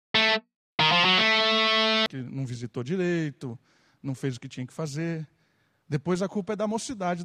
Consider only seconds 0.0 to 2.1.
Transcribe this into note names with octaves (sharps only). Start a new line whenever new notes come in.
A3
D#3
F3
F#3
A3